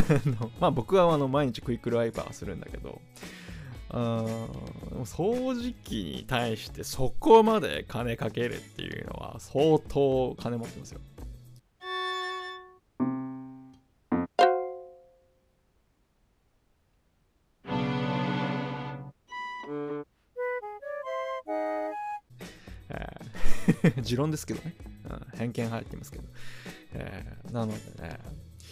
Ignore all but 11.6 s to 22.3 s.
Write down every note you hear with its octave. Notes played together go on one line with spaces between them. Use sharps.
F#4 A6
C3
F2
F#4 C5 F5
B1 C#3 B3 D4
B5
D3
B4
G#4
C#5 D5
C5 E5 C6
D#4 G#4 D#5 F#5
G#5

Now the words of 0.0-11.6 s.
まあ僕はあの毎日クイックルワイパーするんだけど、掃除機に対してそこまで金かけるっていうのは相当金持ってますよ。